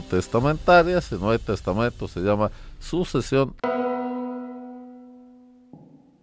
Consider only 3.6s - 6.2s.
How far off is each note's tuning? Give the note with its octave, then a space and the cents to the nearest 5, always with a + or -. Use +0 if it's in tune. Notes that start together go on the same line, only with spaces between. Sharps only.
B3 +15 B4 -35 E5 +20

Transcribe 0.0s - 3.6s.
testamentaria, si no hay testamento se llama sucesión